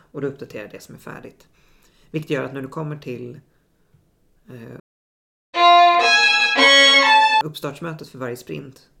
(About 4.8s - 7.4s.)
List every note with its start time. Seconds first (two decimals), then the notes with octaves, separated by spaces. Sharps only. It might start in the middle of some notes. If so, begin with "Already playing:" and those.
5.55 F4
6.01 G#5 E6
6.55 C#4 C#6
7.05 A5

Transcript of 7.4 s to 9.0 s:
uppstartsmötet för varje sprint